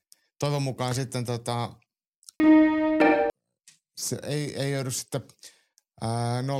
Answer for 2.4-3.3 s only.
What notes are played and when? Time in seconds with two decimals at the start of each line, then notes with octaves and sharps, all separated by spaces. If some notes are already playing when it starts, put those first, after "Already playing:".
Already playing: D#4
3.00 D#4 A#4 D5 G5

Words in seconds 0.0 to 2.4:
Toivon mukaan sitten tota,